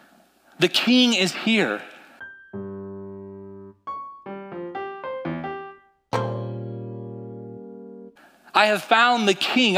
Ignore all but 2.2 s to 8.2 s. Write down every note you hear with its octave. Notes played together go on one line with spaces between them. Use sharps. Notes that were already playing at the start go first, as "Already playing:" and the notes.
G6
G2
C#6
G3
F3
G4
C5
E2
G4
A#2 G3 A3 A#3 C4 C#4 C5